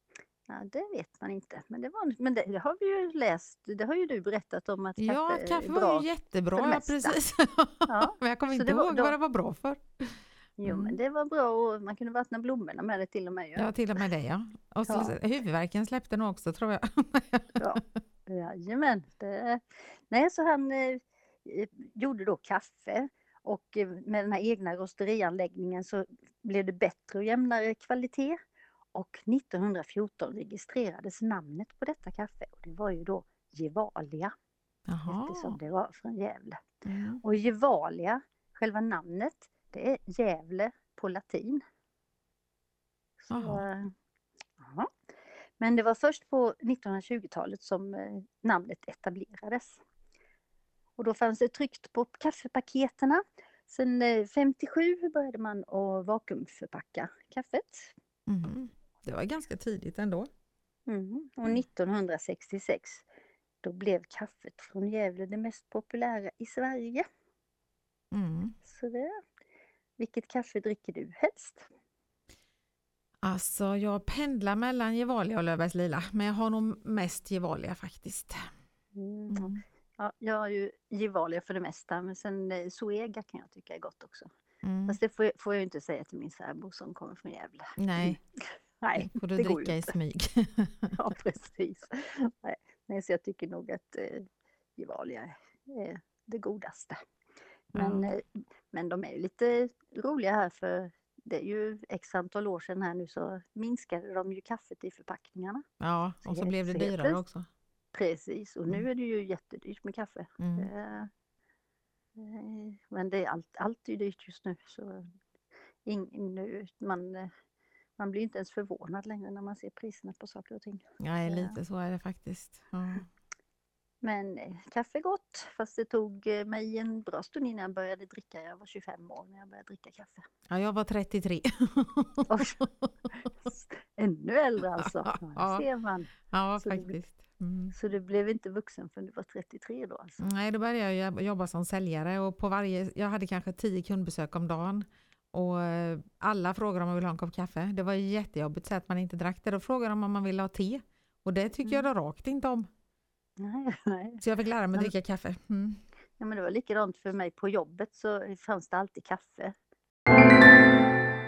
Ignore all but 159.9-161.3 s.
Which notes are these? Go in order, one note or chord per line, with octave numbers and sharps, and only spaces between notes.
B2 A3 C4 C7
D7
B6
A6